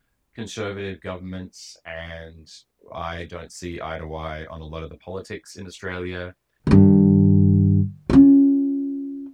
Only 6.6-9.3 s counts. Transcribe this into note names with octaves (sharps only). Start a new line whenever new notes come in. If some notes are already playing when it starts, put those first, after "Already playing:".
G2 D#3
C#4 F4